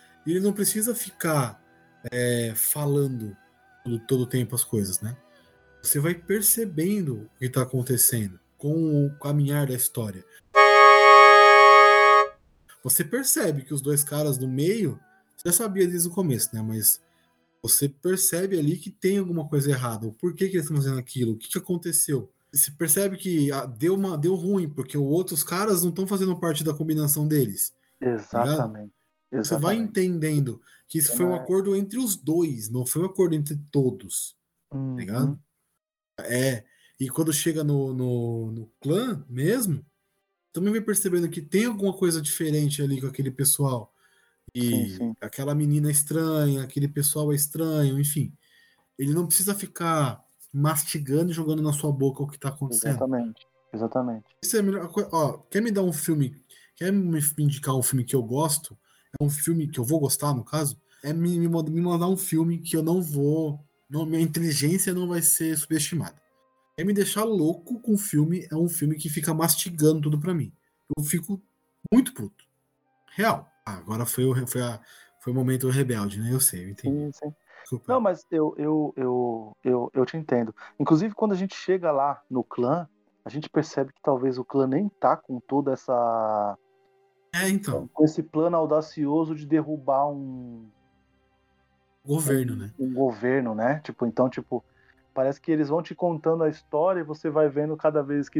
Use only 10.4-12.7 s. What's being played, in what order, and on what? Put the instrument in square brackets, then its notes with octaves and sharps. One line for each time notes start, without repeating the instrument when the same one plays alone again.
[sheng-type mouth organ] G#4 C#5 D#5 C#6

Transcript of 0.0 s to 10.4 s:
e ele não precisa ficar é, falando todo, todo tempo as coisas, né? Você vai percebendo o que está acontecendo com o caminhar da história.